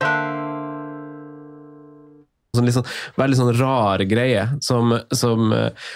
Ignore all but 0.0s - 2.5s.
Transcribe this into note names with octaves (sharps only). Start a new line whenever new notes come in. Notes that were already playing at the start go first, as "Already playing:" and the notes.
D3 A#3 C5 E5 F#6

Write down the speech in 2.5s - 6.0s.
Litt sånn, veldig sånn rar greie som, som eh,